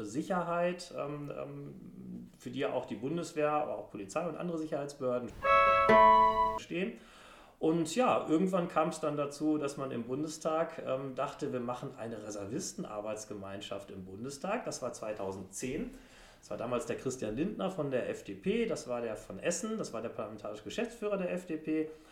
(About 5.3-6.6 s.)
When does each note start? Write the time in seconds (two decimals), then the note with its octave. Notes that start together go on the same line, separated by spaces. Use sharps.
5.44 C#5 E5
5.89 A3 B5